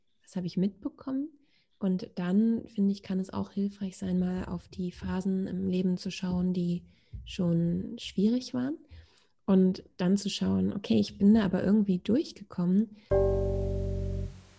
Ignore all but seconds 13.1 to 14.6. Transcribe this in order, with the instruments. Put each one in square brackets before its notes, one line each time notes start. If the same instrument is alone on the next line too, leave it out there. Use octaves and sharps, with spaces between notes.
[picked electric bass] F#1 [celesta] G4 D5